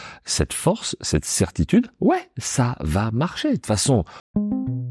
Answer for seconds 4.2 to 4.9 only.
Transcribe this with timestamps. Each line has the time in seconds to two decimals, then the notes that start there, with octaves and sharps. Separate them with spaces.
4.36 G#3
4.51 C4
4.67 B2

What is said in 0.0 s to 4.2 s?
cette force, cette certitude, ouais, ça va marcher. De toute façon,